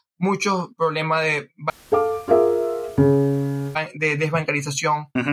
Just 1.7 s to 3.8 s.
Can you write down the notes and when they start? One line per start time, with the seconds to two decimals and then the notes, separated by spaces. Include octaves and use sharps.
1.92 A4 F5 D6
2.28 F4 G#4 A#4 E5
2.98 C#3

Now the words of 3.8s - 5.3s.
de desbancarización,